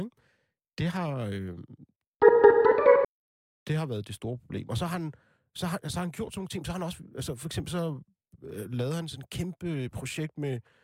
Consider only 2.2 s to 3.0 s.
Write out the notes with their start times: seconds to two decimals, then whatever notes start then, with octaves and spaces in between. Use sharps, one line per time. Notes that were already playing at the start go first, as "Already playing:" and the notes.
2.22 G#4 A#4
2.44 G#4 A#4
2.65 A4 B4
2.78 D5
2.86 B4 C#5